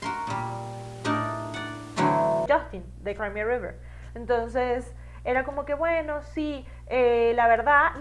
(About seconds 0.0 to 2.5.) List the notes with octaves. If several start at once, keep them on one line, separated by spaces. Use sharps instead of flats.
F#4 A#4 C6
A#2 G3
A2 D4 D#4 A#4 D5 A5
D5 F#5
D3 E3 F#3 A3 C4 D4